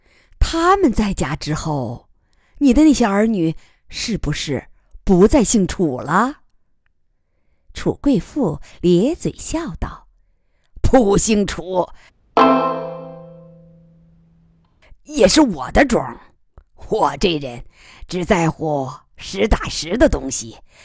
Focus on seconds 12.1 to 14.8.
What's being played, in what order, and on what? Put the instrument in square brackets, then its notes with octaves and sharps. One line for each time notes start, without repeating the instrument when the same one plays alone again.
[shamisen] E3 C4 C5